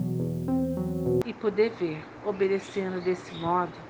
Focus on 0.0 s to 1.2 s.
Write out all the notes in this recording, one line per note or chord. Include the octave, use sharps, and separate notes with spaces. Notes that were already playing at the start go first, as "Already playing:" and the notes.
Already playing: E2 B2 F#3
E2
C4
F#3
B2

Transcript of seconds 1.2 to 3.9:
e por dever, obedecendo desse modo